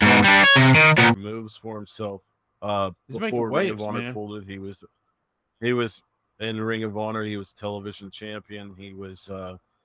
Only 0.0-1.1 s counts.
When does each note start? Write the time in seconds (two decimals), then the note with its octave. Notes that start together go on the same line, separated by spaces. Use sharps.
0.02 G#2 B2
0.24 G3 D4
0.43 C#5
0.56 C3
0.75 D#3
0.98 A#2 B3